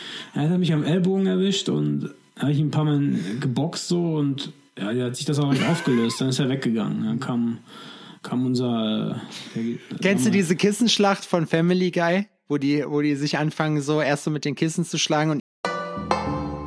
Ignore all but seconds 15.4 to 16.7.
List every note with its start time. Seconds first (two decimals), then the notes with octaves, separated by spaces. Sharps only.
15.65 F3 B4 D5
15.96 E1
16.11 A4 C5
16.26 D2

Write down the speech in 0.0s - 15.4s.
er hat mich am Ellbogen erwischt und habe ich ihn ein paar Mal geboxt so und ja, der hat sich das auch nicht aufgelöst. Dann ist er weggegangen. Dann kam, kam unser. Äh, Kennst du diese Kissenschlacht von Family Guy? Wo die, wo die sich anfangen, so erst so mit den Kissen zu schlagen und